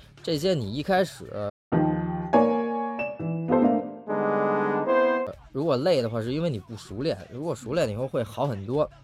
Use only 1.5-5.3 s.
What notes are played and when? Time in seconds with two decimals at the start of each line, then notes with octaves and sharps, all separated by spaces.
1.72 D#2 D#3 F3
2.33 A#3 A#4 C#5 D5 G#5
2.98 D5 E7
3.19 E3
3.48 B3 F4 G4 A4 C5
3.62 A3 A#3 D4 F5
4.08 D3 G3 G#3 B3 D4 D#4
4.86 B3 C4 E4 C5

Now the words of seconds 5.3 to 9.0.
如果累的话，是因为你不熟练；如果熟练了以后会好很多。